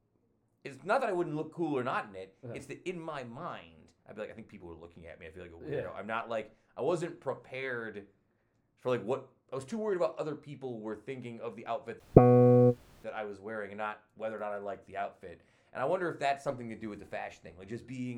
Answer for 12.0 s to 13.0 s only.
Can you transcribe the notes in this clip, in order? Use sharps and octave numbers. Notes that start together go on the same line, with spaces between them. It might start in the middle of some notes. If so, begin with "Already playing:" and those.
B2